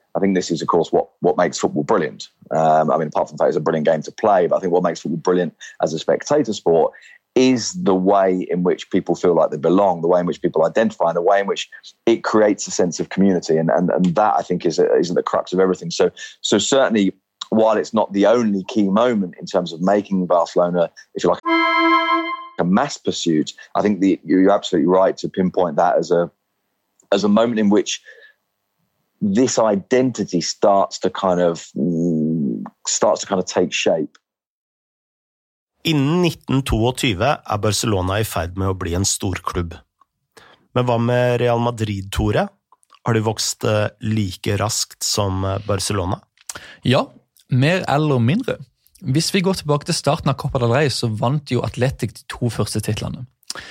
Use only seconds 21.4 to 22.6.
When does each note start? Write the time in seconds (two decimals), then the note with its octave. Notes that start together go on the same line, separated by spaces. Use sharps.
21.46 E4 C6